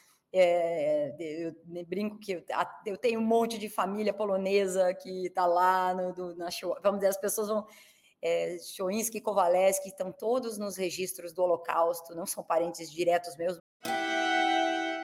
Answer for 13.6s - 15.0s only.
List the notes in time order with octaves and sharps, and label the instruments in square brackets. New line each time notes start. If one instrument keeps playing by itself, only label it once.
[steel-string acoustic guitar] E4 G4 [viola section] E5 F#5 G5